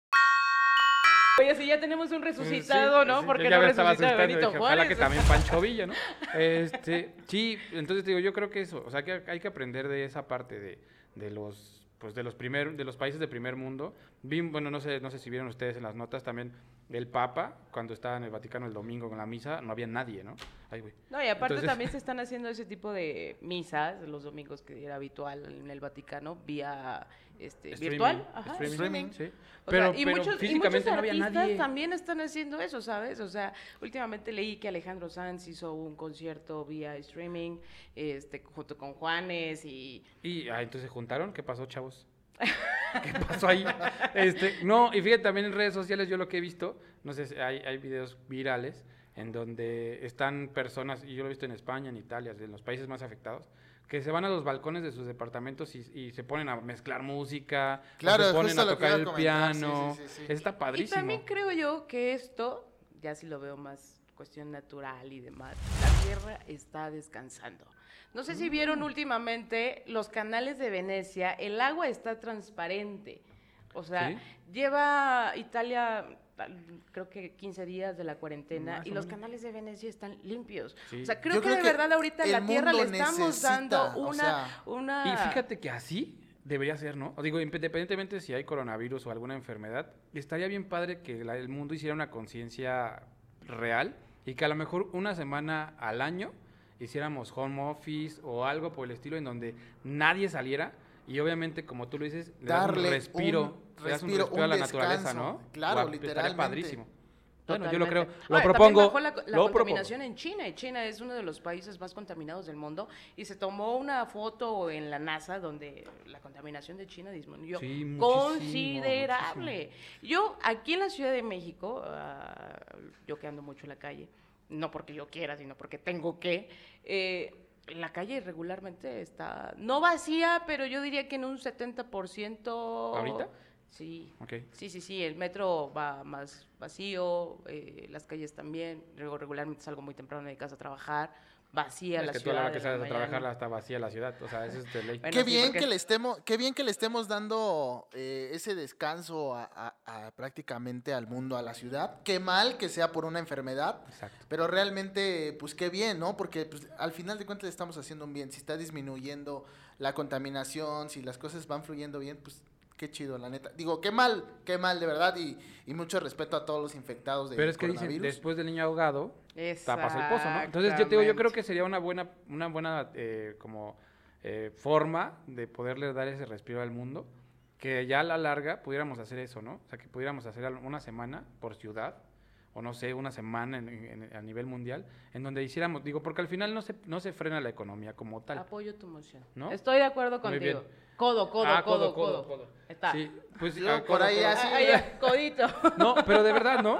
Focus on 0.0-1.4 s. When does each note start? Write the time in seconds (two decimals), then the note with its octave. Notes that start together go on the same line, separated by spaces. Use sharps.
0.13 C#6 F6 G6 A#6
0.77 C#6 F#7
1.04 E6 G#6 A#6 B6 D7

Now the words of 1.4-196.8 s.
Oye, si ya tenemos un resucitado, Sí, ¿no? sí, Porque no resucita Benito dije, ojalá Juárez. que también Pancho Villa, ¿no? Este, sí, entonces te digo, yo creo que eso, o sea, que hay que aprender de esa parte de, de los pues de los primer, de los países de primer mundo. Vi, bueno, no sé, no sé si vieron ustedes en las notas también el Papa cuando estaba en el Vaticano el domingo con la misa, no había nadie, ¿no? Ay, güey. No, y aparte Entonces- también se están haciendo ese tipo de misas los domingos que era habitual en el Vaticano vía este, Streaming, virtual. Ajá, streaming, streaming. sí. O Pero, sea, y, pero muchos, y muchos físicamente no había artistas nadie. también están haciendo eso, ¿sabes? O sea, últimamente leí que Alejandro Sanz hizo un concierto vía streaming, este, junto con Juanes y... Y ah, entonces se juntaron, ¿qué pasó, chavos? ¿Qué pasó ahí? Este, no, y fíjate, también en redes sociales yo lo que he visto, no sé, si hay, hay videos virales en donde están personas, y yo lo he visto en España, en Italia, en los países más afectados, que se van a los balcones de sus departamentos y, y se ponen a mezclar música, Claro, se ponen a tocar el comentar, piano, sí, sí, sí. está Y padrísimo. también creo yo que esto, ya si lo veo más cuestión natural y demás, Tierra está descansando. No sé si Mm. vieron últimamente los canales de Venecia, el agua está transparente. O sea, ¿Sí? lleva Italia tal- creo que 15 días de la cuarentena Más y o los canales de Venecia están limpios. Sí. O sea, creo que creo de que verdad ahorita la Tierra le estamos necesita, dando o una, sea, una... Y fíjate que así debería ser, ¿no? O Digo, independientemente si hay coronavirus o alguna enfermedad, estaría bien padre que la- el mundo hiciera una conciencia real y que a lo mejor una semana al año hiciéramos home office o algo por el estilo en donde nadie saliera y obviamente, como tú lo dices, le das Darle un respiro, un le das un respiro, respiro a la naturaleza. ¿no? Claro, Guau, Estaría literalmente. padrísimo. Bueno, yo lo creo, lo Ahora, propongo. Bajó la, la lo contaminación en China y China es uno de los países más contaminados del mundo y se tomó una foto en la NASA donde la contaminación de China disminuyó Sí, muchísimo, considerable. Yo aquí en la Ciudad de México, ah, yo que ando mucho en la calle, no porque yo quiera, sino porque tengo que, eh, la calle regularmente está, no vacía, pero yo diría que en un 70%. ¿Ahorita? Sí. Sí, sí, sí, el metro va más vacío, eh, las calles también. Luego regularmente salgo muy temprano de casa a trabajar, vacía Es la que tú a la ciudad. hora que sales a trabajar está vacía la ciudad, o sea, eso es de ley. Bueno, qué sí, bien porque- que le estemos, qué bien que le estemos dando eh, ese descanso a, a- a prácticamente al mundo, a la ciudad. Qué mal que sea por una enfermedad, Exacto. pero realmente, pues qué bien, ¿no? Porque pues, al final de cuentas le estamos haciendo un bien. Si está disminuyendo la contaminación, si las cosas van fluyendo bien, pues qué chido, la neta. Digo, qué mal, qué mal, de verdad, y, y mucho respeto a todos los infectados de Pero es que dicen, después del niño ahogado, tapas el pozo, ¿no? Entonces yo te digo, yo creo que sería una buena, una buena eh, como eh, forma de poderle dar ese respiro al mundo, que ya a la larga pudiéramos hacer eso, ¿no? O sea, que pudiéramos hacer una semana por ciudad, o no sé, una semana en- en- a nivel mundial, en donde hiciéramos, digo, porque al final no se, no se frena la economía como tal. Apoyo tu moción. ¿No? Estoy de acuerdo Muy bien. contigo. Codo, codo, Ah, codo, codo, Está. Sí, pues ah, por codo, ahí codo. así. Ah, codito. No, pero de verdad, ¿no?